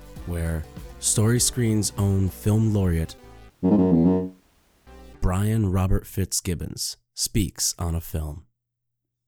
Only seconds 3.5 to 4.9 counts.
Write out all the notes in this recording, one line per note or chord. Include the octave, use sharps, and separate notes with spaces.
F#2
G#2
F#2
E2
F#2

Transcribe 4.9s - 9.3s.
Brian Robert Fitzgibbons speaks on a film.